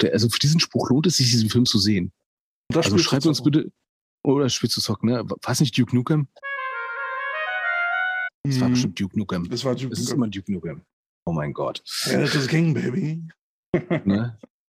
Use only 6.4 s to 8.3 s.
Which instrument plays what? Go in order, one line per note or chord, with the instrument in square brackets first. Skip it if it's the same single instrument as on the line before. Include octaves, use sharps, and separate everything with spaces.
[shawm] C#5
C5
A#4
A#4
C#5
C5
C#5
D#5
F#5
F5
F#5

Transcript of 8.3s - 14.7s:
Es war Hm. bestimmt Duke Nukem. Das war Duke Es ist Nukem. immer Duke Nukem. Oh mein Gott. Ja, das ist King, Baby. Ne?